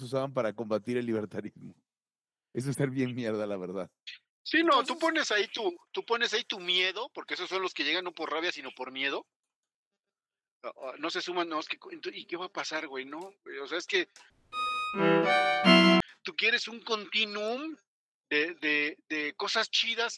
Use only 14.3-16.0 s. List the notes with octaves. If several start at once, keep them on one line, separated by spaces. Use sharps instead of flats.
D#6
E3 G3
D5 F#5 G5
F#3 B3 E4 E5 C6 F6